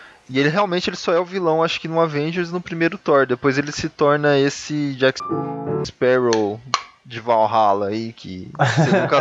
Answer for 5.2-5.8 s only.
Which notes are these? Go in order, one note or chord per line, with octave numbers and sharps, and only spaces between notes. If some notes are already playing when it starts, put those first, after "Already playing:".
Already playing: D6
C#3 E3 A3
D3 F#3 A3